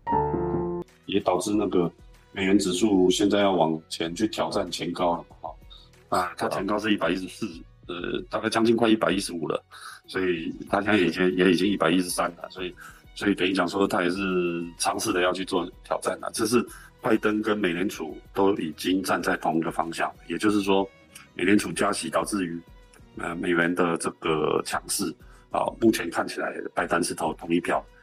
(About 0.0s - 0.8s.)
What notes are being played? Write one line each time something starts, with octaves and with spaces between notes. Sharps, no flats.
A#5
D2 A5
F3
F3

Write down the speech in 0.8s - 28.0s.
也导致那个美元指数现在要往前去挑战前高了嘛？啊，它前高是一百一十四，呃，大概将近快一百一十五了，所以它现在已经也已经一百一十三了，所以所以等于讲说它也是尝试的要去做挑战了。这是拜登跟美联储都已经站在同一个方向，也就是说，美联储加息导致于呃美元的这个强势。啊，目前看起来拜登是投同一票，